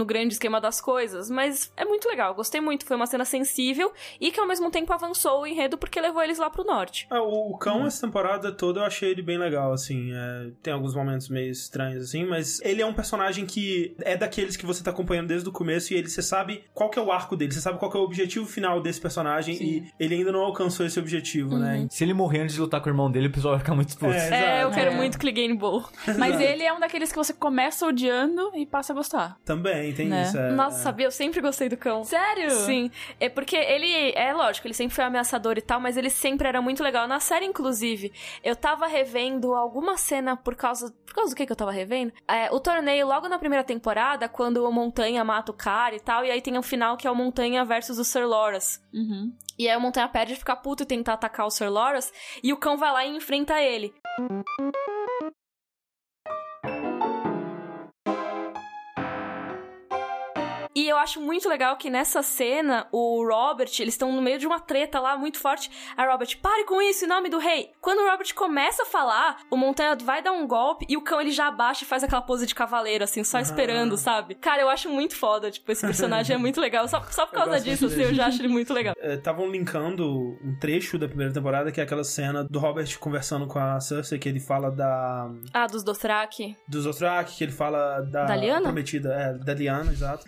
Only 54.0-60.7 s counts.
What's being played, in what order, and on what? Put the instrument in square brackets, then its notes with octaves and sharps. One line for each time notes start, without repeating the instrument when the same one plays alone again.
[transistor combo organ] F5
B3
G3
D6
C#4
C#5
G#4
B4
D#4
[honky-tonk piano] D#5 D6
D2 D4 C5 E7
G3 B3 D#4 F4
A#3 C#4 F#4 A4 F#5 A5
D3 E3 F3 G3 G#3 E4
G#3 E4 G4 C5 F5
G#5
F#1 C#2 G#2
F#4
G4 C5 F5 G5
B1 D4 A#5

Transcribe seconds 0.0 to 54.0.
grande esquema das coisas, mas é muito legal. Gostei muito. Foi uma cena sensível e que ao mesmo tempo avançou o enredo porque levou eles lá pro norte. Ah, o, o cão, essa temporada toda, eu achei ele bem legal, assim. É, tem alguns momentos meio estranhos, assim, mas ele é um personagem que é daqueles que você tá acompanhando desde o começo e ele, você sabe qual que é o arco dele, você sabe qual que é o objetivo final desse personagem e ele ainda não alcançou esse objetivo, né? Se ele morrer antes de lutar com o irmão dele, o pessoal vai ficar muito expulso. É, É, eu quero É. muito Clegane Bowl. Mas ele é um daqueles que você começa odiando e passa a gostar. Também tem Né? isso. é, Nossa, é. sabia? Eu sempre gostei do cão. Sério? Sim, é porque ele, é lógico, ele sempre foi ameaçador e tal, mas ele sempre era muito legal. Na série, inclusive, eu tava revendo alguma cena por causa. Por causa do que que eu tava revendo? É, o torneio, logo na primeira temporada, quando o Montanha mata o cara e tal, e aí tem o final que é o Montanha versus o Sir Loras. Uhum. E aí o Montanha perde de ficar puto e tentar atacar o Sir Loras, e o cão vai lá e enfrenta ele.